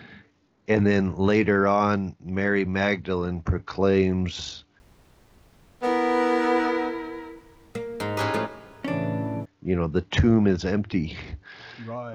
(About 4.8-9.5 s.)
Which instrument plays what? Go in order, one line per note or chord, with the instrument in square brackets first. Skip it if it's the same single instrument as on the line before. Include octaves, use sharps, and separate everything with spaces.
[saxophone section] B3 [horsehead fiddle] E4 A#4
[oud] A#3
[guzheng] G#2 [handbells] G#4 D#5 A#5
[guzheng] A2 C#4 B4 [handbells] G4 A#5 D#6
[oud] F3 A3 F4
[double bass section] A2 C#3 E3 [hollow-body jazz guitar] C#4 D4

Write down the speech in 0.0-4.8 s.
And then later on, Mary Magdalene proclaims,